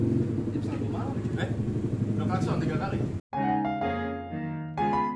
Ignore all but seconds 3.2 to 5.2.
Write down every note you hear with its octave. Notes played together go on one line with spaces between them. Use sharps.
D#2 C#3 G#3 D#4 G#5
F#5
G#5
F5
F2 F3 A#3 C#4 G#4 F5
F#2 D#3 A#3
C#3 G#3 B3 F4 G#4 G#5
B5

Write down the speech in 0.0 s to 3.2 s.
Jam setengah dua malam. cuy. Eh, udah klakson tiga kali.